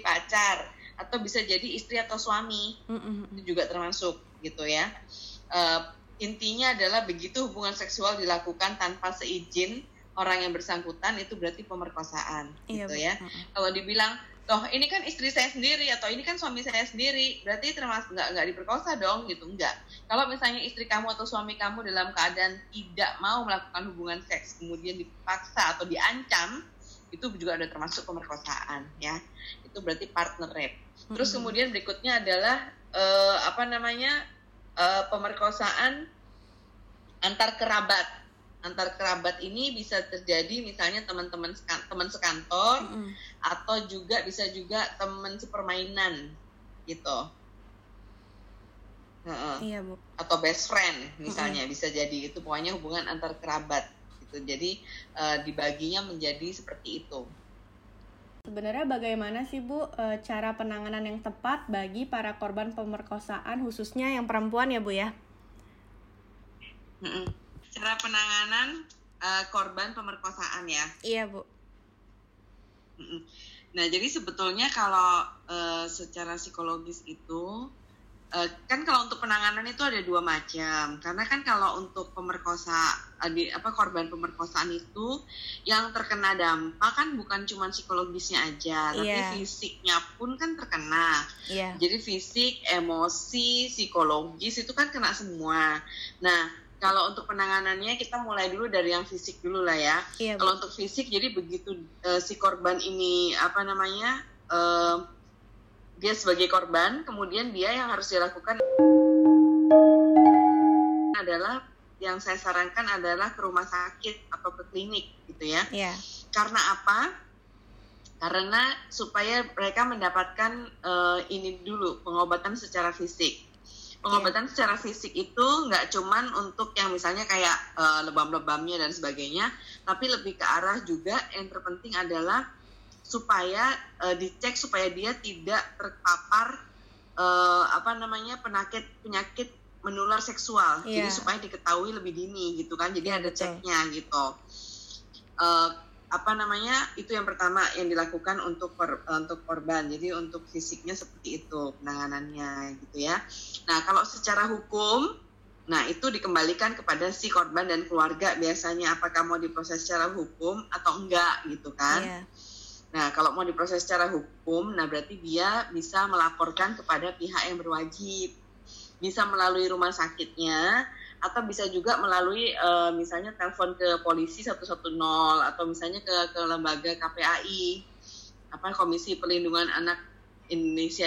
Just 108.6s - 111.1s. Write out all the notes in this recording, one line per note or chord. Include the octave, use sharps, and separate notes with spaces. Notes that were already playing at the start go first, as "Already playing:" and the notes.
Already playing: C5
D#4
D#4
D#4 D#5
D#4 F#5
G#5
F#5
D#4